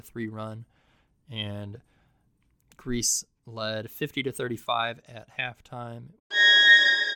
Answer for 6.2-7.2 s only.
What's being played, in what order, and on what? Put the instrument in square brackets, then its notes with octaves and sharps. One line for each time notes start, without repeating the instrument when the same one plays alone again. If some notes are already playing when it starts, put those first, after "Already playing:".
[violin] G#6 A#6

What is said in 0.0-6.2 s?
3 run and Greece led 50 to 35 at halftime